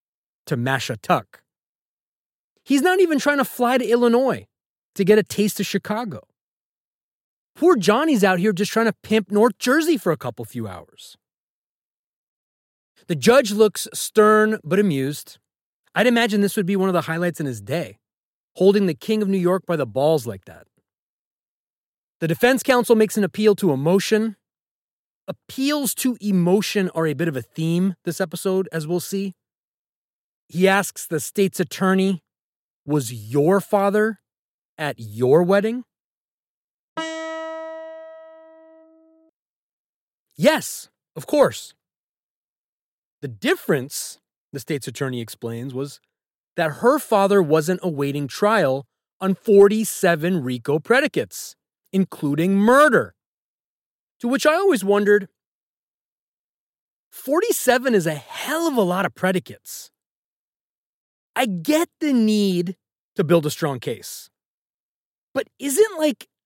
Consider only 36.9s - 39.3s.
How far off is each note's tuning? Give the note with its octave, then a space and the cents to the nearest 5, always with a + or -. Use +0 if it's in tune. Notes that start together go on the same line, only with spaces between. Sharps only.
E4 -40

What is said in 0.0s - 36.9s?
to mash a tuck. He's not even trying to fly to Illinois to get a taste of Chicago. Poor Johnny's out here just trying to pimp North Jersey for a couple few hours. The judge looks stern but amused. I'd imagine this would be one of the highlights in his day, holding the King of New York by the balls like that. The defense counsel makes an appeal to emotion. Appeals to emotion are a bit of a theme this episode, as we'll see. He asks the state's attorney, Was your father at your wedding?